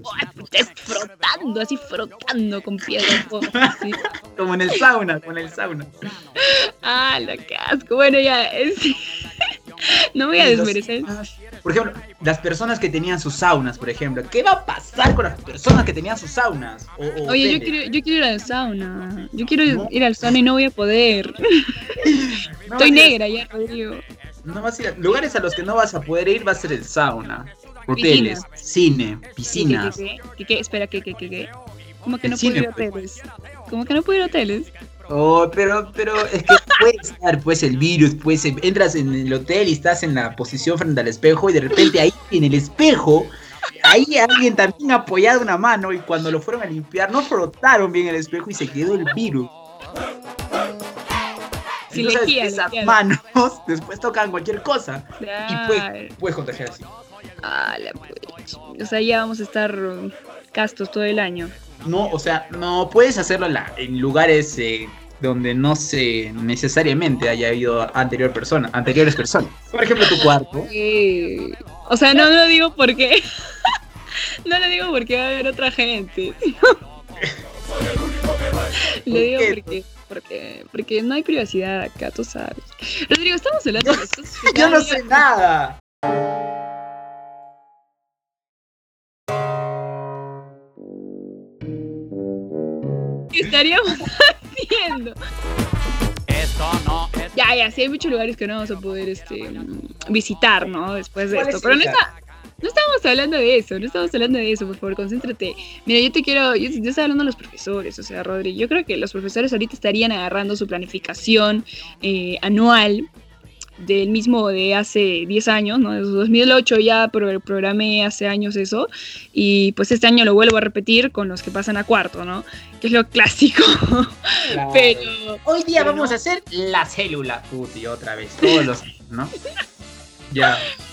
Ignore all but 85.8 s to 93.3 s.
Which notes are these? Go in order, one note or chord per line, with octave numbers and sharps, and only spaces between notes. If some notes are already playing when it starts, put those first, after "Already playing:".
D3 G#3 F5 G#5
C#3 D#5 F#5 C6
G1
A#1 D#3
G2
D#2
C#2 C#3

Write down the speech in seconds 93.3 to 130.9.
que estaríamos haciendo. Esto no es. Ya, ya, sí hay muchos lugares que no vamos a poder este, visitar, ¿no? Después de ¿Cuál esto. es Pero no está. No estamos hablando de eso, no estamos hablando de eso, por favor, concéntrate. Mira, yo te quiero, yo, yo estoy hablando de los profesores, o sea, Rodri, yo creo que los profesores ahorita estarían agarrando su planificación eh, anual del mismo de hace 10 años, ¿no? Desde 2008 ya pro- programé hace años eso, y pues este año lo vuelvo a repetir con los que pasan a cuarto, ¿no? Que es lo clásico. Pero hoy día pero vamos no. a hacer la célula. Puti, otra vez, todos los, ¿no? Ya.